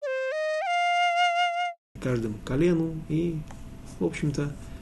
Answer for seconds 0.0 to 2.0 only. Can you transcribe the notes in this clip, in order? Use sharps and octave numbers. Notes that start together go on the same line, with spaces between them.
D5
C5
D#5
G5
F5